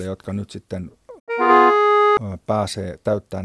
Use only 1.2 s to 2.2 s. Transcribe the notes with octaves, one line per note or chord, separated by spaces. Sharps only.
A#4
B3 F4 G#4
G#4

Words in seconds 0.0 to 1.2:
jotka nyt sitten